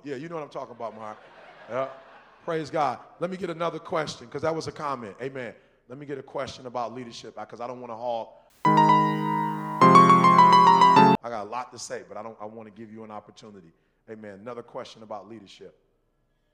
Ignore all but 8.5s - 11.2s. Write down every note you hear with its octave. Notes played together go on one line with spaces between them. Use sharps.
D#3 G#3 B5
A#5
B5
C3 F3 G#3 C6
C#6
C#6
C6
B5
B5
A#5
B5
C#3 F#3 A3 A5